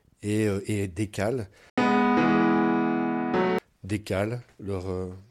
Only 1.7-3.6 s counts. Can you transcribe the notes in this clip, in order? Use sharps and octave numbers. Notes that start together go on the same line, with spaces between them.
G#3 B3
E3 G#3
F#3 A3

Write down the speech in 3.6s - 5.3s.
décalent leur, euh,